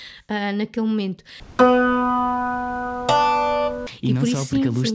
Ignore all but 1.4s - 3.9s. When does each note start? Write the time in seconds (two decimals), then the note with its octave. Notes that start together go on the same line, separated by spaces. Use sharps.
1.59 B3
3.09 D4